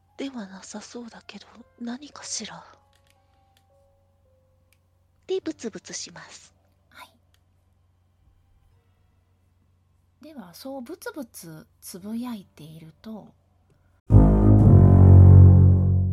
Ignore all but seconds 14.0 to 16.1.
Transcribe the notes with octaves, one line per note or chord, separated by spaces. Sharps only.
G#1
F#1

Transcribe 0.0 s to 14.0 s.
ではなさそうだけど何かしら？で、ブツブツします。はい。では、そうブツブツつぶやいていると、